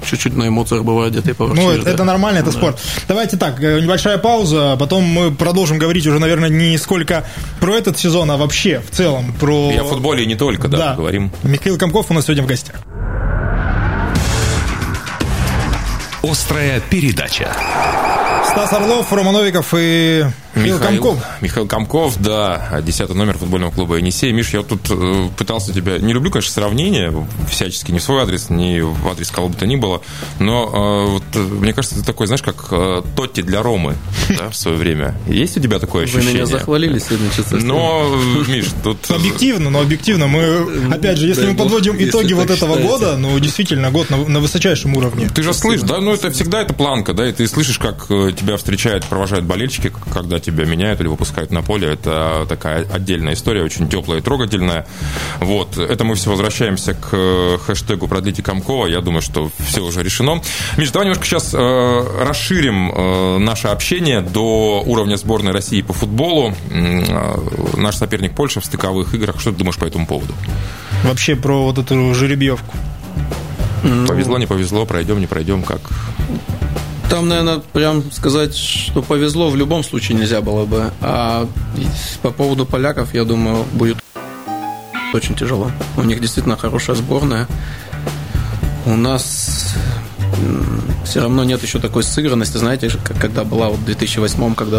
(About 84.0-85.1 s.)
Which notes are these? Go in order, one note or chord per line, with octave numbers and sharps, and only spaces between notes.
C2 C4 B4
A2 D#4 G5
G#5
B3 B5 F6 C7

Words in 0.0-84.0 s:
чуть-чуть на эмоциях бывает где-то и Ну, это, да. это нормально, это да. спорт. Давайте так, э, небольшая пауза, потом мы продолжим говорить уже, наверное, не сколько про этот сезон, а вообще в целом про... Я о футболе не только, да, да. говорим. Михаил Комков у нас сегодня в гостях. Острая передача. Стас Орлов, Рома Новиков и Михаил, Михаил Комков. Михаил Комков, да, 10 номер футбольного клуба «Енисей». Миш, я тут э, пытался тебя... Не люблю, конечно, сравнения всячески, не в свой адрес, не в адрес кого бы то ни было, но э, вот, мне кажется, ты такой, знаешь, как э, Тотти для Ромы да, в свое время. Есть у тебя такое ощущение? Вы меня захвалили сегодня, честно. Но, Миш, тут... Объективно, но объективно. Мы, опять же, если мы подводим итоги вот этого года, ну, действительно, год на высочайшем уровне. Ты же слышишь, да, ну, это всегда это планка, да, и ты слышишь, как тебя встречают, провожают болельщики, когда тебя меняют или выпускают на поле. Это такая отдельная история, очень теплая и трогательная. Вот. Это мы все возвращаемся к э, хэштегу «Продлите Комкова». Я думаю, что все уже решено. Миш, давай немножко сейчас э, расширим э, наше общение до уровня сборной России по футболу. Э, наш соперник Польша в стыковых играх. Что ты думаешь по этому поводу? Вообще про вот эту жеребьевку. Повезло, не повезло, пройдем, не пройдем, как там, наверное, прям сказать, что повезло в любом случае нельзя было бы. А по поводу поляков, я думаю, будет